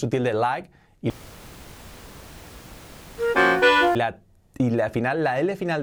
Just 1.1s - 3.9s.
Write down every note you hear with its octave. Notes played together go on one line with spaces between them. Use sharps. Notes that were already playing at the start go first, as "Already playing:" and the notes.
A#4
F3 A#3 C#4 F#4
D4 B4
F4